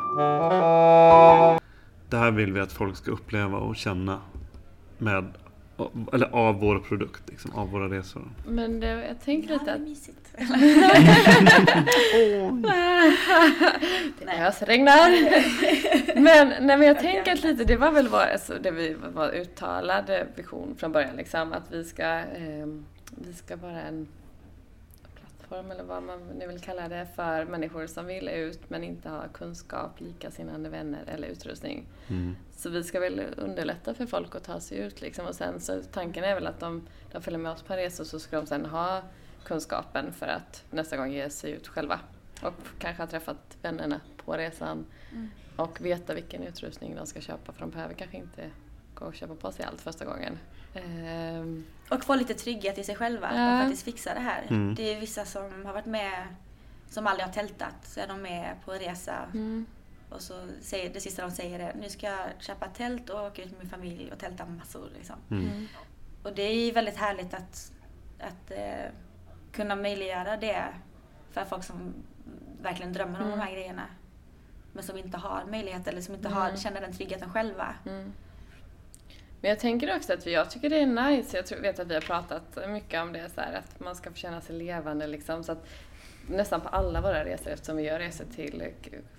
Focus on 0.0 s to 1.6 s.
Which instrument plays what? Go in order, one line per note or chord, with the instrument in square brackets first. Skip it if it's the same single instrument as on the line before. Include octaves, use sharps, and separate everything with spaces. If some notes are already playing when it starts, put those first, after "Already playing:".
Already playing: [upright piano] D6
[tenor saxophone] D3
E3
F#3
E3
[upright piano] B5
A5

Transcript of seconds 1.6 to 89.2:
det här vill vi att folk ska uppleva och känna med eller av vår produkt, liksom, av våra resor. Men det, jag tänker Ja, lite det är att mysigt. det ösregnar. men, nej, men jag tänker att lite, det var väl vår, alltså, det vi var uttalade vision från början. Liksom, att vi ska, ehm, vi ska vara en plattform eller vad man nu vill kalla det för människor som vill ut men inte har kunskap, likasinnande vänner eller utrustning. Mm. Så vi ska väl underlätta för folk att ta sig ut liksom. Och sen så tanken är väl att de, de följer med oss på en resa så ska de sen ha kunskapen för att nästa gång ge sig ut själva. Och kanske ha träffat vännerna på resan och veta vilken utrustning de ska köpa för de behöver kanske inte gå och köpa på sig allt första gången. Ehm, Och få lite trygghet i sig själva. Att de faktiskt fixar det här. Mm. Det är vissa som har varit med, som aldrig har tältat. Så är de med på en resa. mm, Och så säger, det sista de säger är nu ska jag köpa tält och åka ut med min familj och tälta massor. Liksom. Mm. Och det är ju väldigt härligt att, att eh, kunna möjliggöra det för folk som verkligen drömmer om Mm. de här grejerna. Men som inte har möjlighet eller som inte Mm. har, känner den tryggheten själva. Mm. Men jag tänker också att vi, jag tycker det är nice, jag tror, vet att vi har pratat mycket om det så här, att man ska få känna sig levande liksom. Så att nästan på alla våra resor, eftersom vi gör resor till